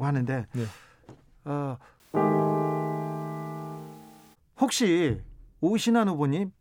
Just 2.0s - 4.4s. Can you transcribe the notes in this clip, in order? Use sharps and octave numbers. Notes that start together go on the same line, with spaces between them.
D#3 G#3 A3 G4